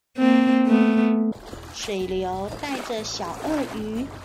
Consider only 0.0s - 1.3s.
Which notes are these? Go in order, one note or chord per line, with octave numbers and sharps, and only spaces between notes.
A#3 C4
A3 B3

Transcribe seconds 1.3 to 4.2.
水流带着小鳄鱼